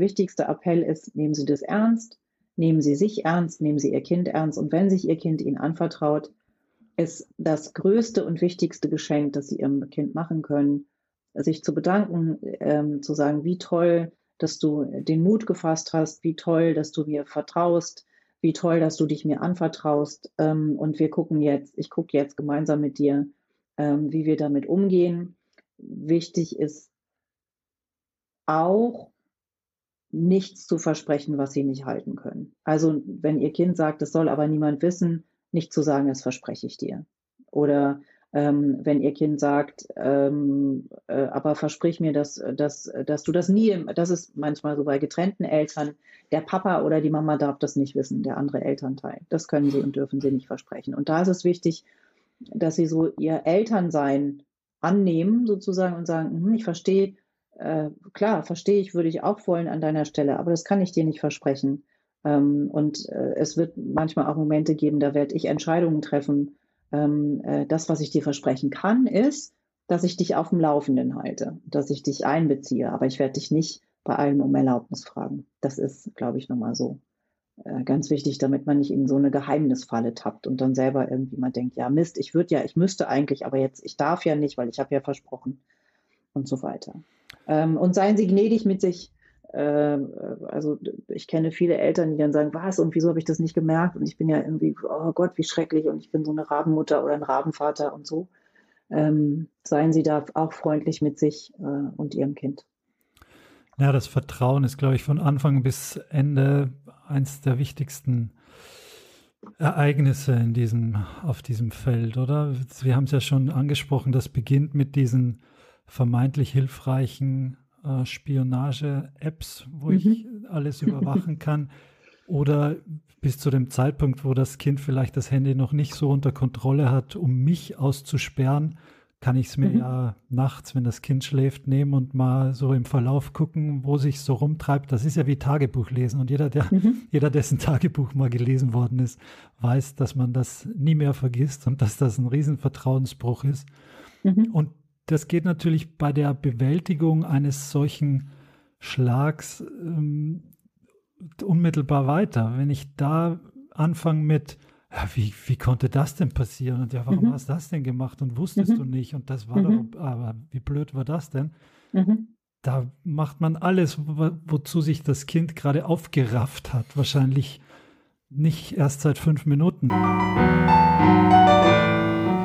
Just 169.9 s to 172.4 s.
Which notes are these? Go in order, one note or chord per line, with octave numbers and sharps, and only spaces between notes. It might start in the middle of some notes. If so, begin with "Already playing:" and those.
Already playing: G#2 F#3 B5
D6
B5
E2 B2 F#3
A5
G#2 F#3
F#5
D5
A2 E3 D5
D5
F#3